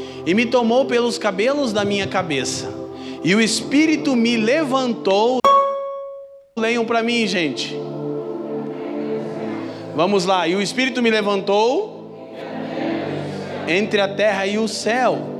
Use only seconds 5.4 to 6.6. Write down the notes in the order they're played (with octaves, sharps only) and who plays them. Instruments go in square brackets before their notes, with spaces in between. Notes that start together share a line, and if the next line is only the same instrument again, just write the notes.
[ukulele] C#5 [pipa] C#6